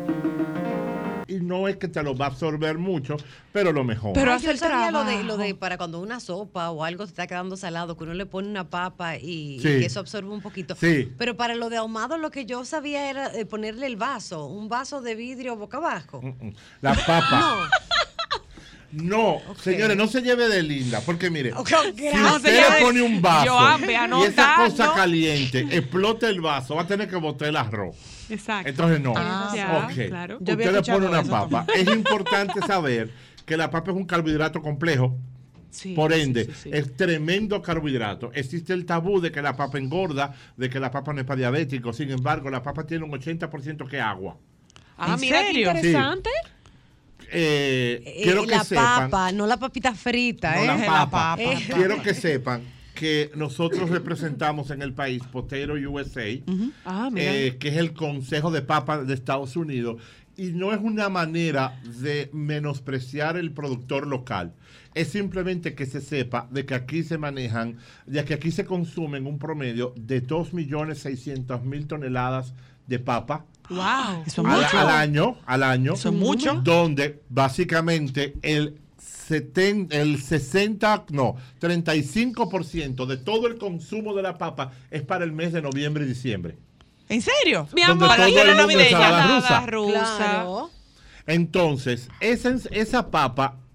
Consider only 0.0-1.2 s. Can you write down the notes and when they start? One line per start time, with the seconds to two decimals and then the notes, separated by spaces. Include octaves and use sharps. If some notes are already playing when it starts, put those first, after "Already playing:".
Already playing: D3 F3
0.09 D#3
0.24 D#3
0.39 D#3
0.55 D3 F3
0.65 A#3
0.70 F3 G#3
0.87 A#3
0.96 G#3
1.04 G3 A#3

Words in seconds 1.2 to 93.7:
y no es que te lo va a absorber mucho, pero lo mejor. Pero hace el sabía lo de, trabajo. lo de para cuando una sopa o algo te está quedando salado, que uno le pone una papa y, y Sí. que eso absorbe un poquito. Sí. Pero para lo de ahumado, lo que yo sabía era eh, ponerle el vaso, un vaso de vidrio boca abajo. Mm, mm. La papa. No, señores, no se lleve de linda, porque mire, si usted le de- pone un vaso Joan, y esa cosa caliente explota el vaso, va a tener que botar el arroz. Exacto. Entonces no. Ah, ya, Ok. claro. Usted le pone una eso papa. Es importante saber que la papa es un carbohidrato complejo. Sí, Por ende, sí, sí. es tremendo carbohidrato. Existe el tabú de que la papa engorda, de que la papa no es para diabéticos. Sin embargo, la papa tiene un 80% que agua. Ah, ¿En mira qué serio? interesante. Eh, Eh, quiero que la sepan. papa, no la papita frita, No, ¿eh? la La papa. papa. Eh. Quiero que sepan que nosotros representamos en el país Potero USA, Ah, que es el Consejo de Papas de Estados Unidos, y no es una manera de menospreciar el productor local. Es simplemente que se sepa de que aquí se manejan, ya que aquí se consumen un promedio de 2.600.000 toneladas de papa Wow. Eso es al, mucho. al año, al año. Es mucho. Donde básicamente el, seten- el 60, no, 35% de todo el consumo de la papa es para el mes de noviembre y diciembre. ¿En serio? Mi amor, la navideña, rusa. rusa. Claro. Entonces, esa, esa papa